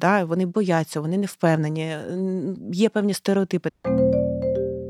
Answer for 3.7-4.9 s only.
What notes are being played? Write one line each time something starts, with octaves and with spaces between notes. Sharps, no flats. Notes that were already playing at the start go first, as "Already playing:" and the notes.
E2 B2 F#3 A3 C4 C5
C5
D5
C5
G4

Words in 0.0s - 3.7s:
Да? Вони бояться, вони не впевнені. Є певні стереотипи.